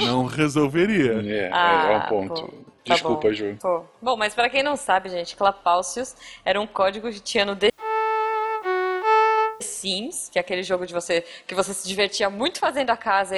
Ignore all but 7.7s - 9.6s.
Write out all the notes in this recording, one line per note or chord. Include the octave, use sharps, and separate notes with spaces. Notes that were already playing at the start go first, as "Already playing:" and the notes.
A4
F#4
A4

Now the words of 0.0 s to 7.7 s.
Não resolveria. É, é, Ah, é um ponto. pô. Tá Desculpa, bom. Ju. Bom, mas pra quem não sabe, gente, Clapaucius era um código que tinha no The